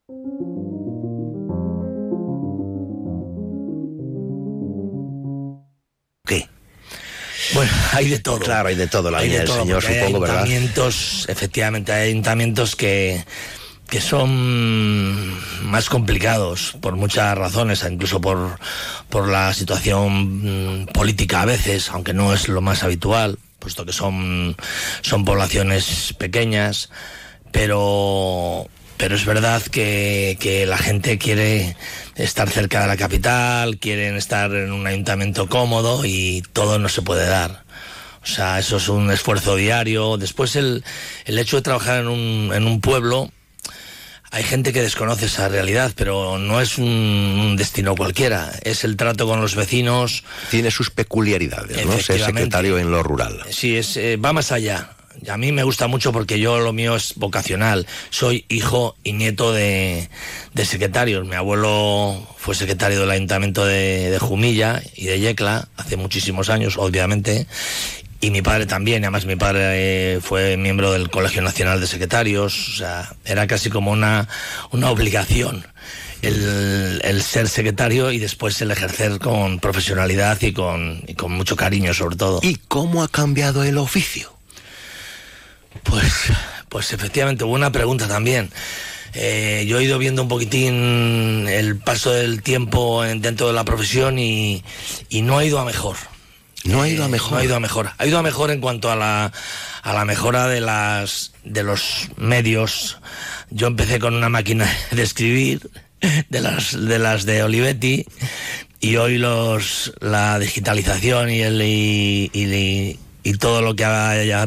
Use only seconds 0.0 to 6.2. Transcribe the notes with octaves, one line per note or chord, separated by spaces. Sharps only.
C4
C#4
F3
G2
D#4
A#2
A#2
D#3
G3
F2
G#3
C4
G#3
F3
C#3
G2
G2
C#4
G#2
F2
F2
G#3
C#4
D#3
D#3
C3
G3
C#3
G#3
G2
G3
C#3
C#3
C#3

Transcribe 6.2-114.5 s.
qué? Bueno, hay de todo. Claro, hay de todo, la Hay de del todo, señor, porque hay supongo, ¿verdad? ayuntamientos, efectivamente, hay ayuntamientos que, que son más complicados por muchas razones, incluso por, por la situación mm, política a veces, aunque no es lo más habitual, puesto que son, son poblaciones pequeñas, pero pero es verdad que, que la gente quiere estar cerca de la capital, quieren estar en un ayuntamiento cómodo y todo no se puede dar. O sea, eso es un esfuerzo diario. Después el, el hecho de trabajar en un, en un pueblo, hay gente que desconoce esa realidad, pero no es un, destino cualquiera. Es el trato con los vecinos. Tiene sus peculiaridades, ¿no? Ser secretario en lo rural. Sí, es, eh, va más allá. A mí me gusta mucho porque yo lo mío es vocacional. Soy hijo y nieto de, de secretarios. Mi abuelo fue secretario del ayuntamiento de, Jumilla y de Yecla hace muchísimos años, obviamente. Y mi padre también, además mi padre eh, fue miembro del Colegio Nacional de Secretarios, o sea, era casi como una, una obligación. el, el ser secretario y después el ejercer con profesionalidad y con, y con mucho cariño sobre todo. ¿Y cómo ha cambiado el oficio? Pues, pues efectivamente, buena pregunta también. Eh, yo he ido viendo un poquitín el paso del tiempo en- dentro de la profesión y, y no ha ido a mejor. No ha ido a mejor. No ha ido a mejor. Ha ido a mejor en cuanto a la, a la mejora de las de los medios. Yo empecé con una máquina de escribir de las de las de Olivetti y hoy los la digitalización y el y, y- y todo lo que ha, ha